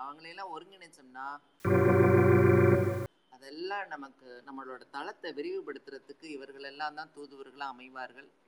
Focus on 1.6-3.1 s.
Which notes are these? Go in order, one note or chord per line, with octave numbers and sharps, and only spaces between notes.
G2 B2 F#3 F4 G4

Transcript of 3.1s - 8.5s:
அதெல்லாம் நமக்கு நம்மளோட தளத்தை விரிவுபடுத்துறதுக்கு இவர்கள் எல்லாம் தான் தூதுவர்களா அமைவார்கள்.